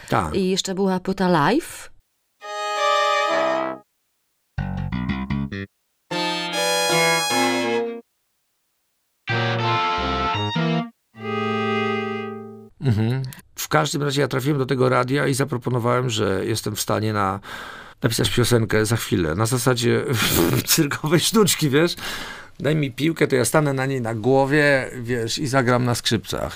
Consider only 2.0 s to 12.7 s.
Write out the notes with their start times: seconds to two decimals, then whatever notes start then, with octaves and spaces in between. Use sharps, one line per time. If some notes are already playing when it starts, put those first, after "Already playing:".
2.45 G#4 D#5
2.78 D5
3.29 C2 E4
4.58 F#1
4.77 F#1
4.92 B1
5.09 C2
5.30 C#2
5.52 G2
6.11 F3 D#4 A5
6.53 B4 D5 G#5
6.89 E3 F4
7.30 A#2 C4
7.62 A#3
9.29 A#2 F#3 G4
9.61 F4 A4
9.98 C2
10.34 G#2 A#5
10.55 E3 A#3
11.19 A2 G4 G#4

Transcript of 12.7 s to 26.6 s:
Mhm. W każdym razie ja trafiłem do tego radia i zaproponowałem, że jestem w stanie na napisać piosenkę za chwilę. Na zasadzie cyrkowej sztuczki, wiesz? Daj mi piłkę, to ja stanę na niej na głowie, wiesz, i zagram na skrzypcach.